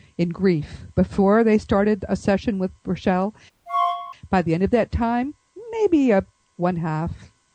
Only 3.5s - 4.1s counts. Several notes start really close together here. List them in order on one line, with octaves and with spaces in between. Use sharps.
F5 C#6 C6